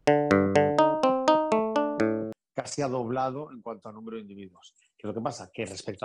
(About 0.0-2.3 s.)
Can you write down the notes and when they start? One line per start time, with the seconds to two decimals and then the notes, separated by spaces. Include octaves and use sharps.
0.07 D3
0.31 G2
0.56 D3
0.79 D#4
1.03 C4
1.28 D#4
1.52 A3
1.76 D4
2.00 A2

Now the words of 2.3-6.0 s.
Casi ha doblado en cuanto a número de individuos. ¿Qué es lo que pasa? Que respecto